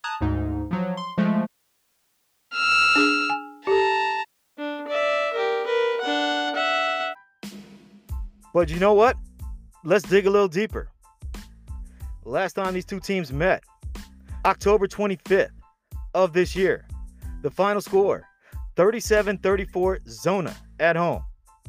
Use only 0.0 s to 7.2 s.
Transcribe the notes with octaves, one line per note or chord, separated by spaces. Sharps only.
A5 A#5 D#6 F#6 G#6
D2 G#2 D#4
F3 F#3
C6
F3 G#3 A3
E6 F6
D4 G#4
G#5
G4 A4 A5 A#5
D4
D5 E5
G4 A#4
A#4 B4
D4 F#5
E5 F#5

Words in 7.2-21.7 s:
But you know what? Let's dig a little deeper. Last time these two teams met, October 25th of this year, the final score 37 34 Zona at home.